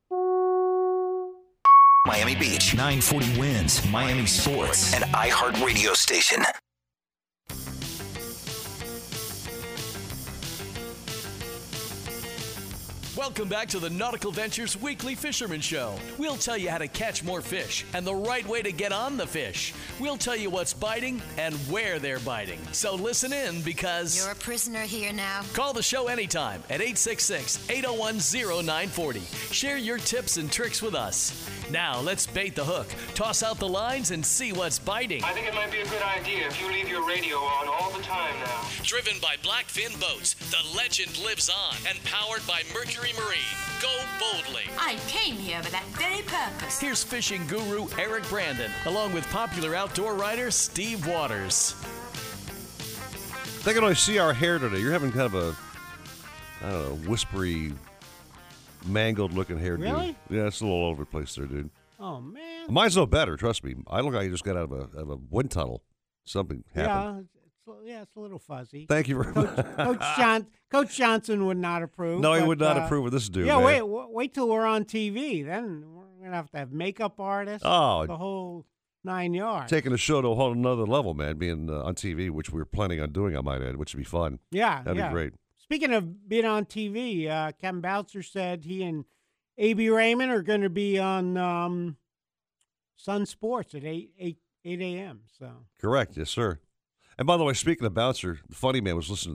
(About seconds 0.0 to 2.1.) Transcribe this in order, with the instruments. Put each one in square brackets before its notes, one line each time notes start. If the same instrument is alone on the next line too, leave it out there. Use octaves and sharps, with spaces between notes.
[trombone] F#4
[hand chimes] C#6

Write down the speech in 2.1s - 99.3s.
Miami Beach. 940 WINZ, Miami Sports. And iHeartRadio station. Welcome back to the Nautical Ventures Weekly Fisherman Show. We'll tell you how to catch more fish and the right way to get on the fish. We'll tell you what's biting and where they're biting. So listen in because. You're a prisoner here now. Call the show anytime at 866 801 0940. Share your tips and tricks with us. Now let's bait the hook, toss out the lines, and see what's biting. I think it might be a good idea if you leave your radio on all the time now. Driven by Blackfin Boats, the legend lives on and powered by Mercury Marine. Go boldly. I came here for that very purpose. Here's fishing guru Eric Brandon, along with popular outdoor writer Steve Waters. They can only see our hair today. You're having kind of a, I don't know, whispery, mangled looking hair, dude. Really? Yeah, it's a little all over the place there, dude. Oh man. Mine's no better, trust me. I look like I just got out of a, of a wind tunnel. Something happened. Yeah, it's, a little fuzzy. Thank you very Coach, much. Coach, John, Coach Johnson would not approve. No, he but, would not uh, approve of this dude. Yeah, man. wait, wait till we're on TV. Then we're gonna have to have makeup artists. Oh. the whole nine yards. Taking the show to a whole another level, man. Being uh, on TV, which we are planning on doing, I might add, which would be fun. Yeah, that'd yeah. be great. Speaking of being on TV, uh, Kevin Bouncer said he and AB Raymond are going to be on um, Sun Sports at 8, 8, 8 a.m. So Correct, yes, sir. And by the way, speaking of bouncer, the funny man was listening